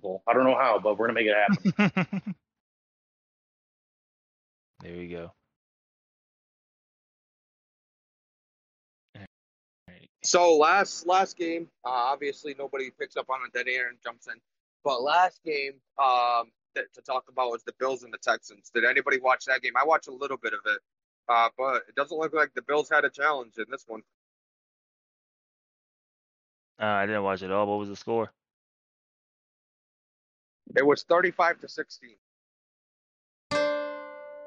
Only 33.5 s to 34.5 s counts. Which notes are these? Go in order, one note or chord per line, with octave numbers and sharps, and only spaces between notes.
D4 C5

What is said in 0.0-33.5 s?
Bowl. I don't know how, but we're gonna make it happen. there we go. So last last game, uh, obviously nobody picks up on a dead air and jumps in. But last game, um, that, to talk about was the Bills and the Texans. Did anybody watch that game? I watched a little bit of it, uh, but it doesn't look like the Bills had a challenge in this one. Uh, I didn't watch it all. What was the score? It was thirty-five to sixteen.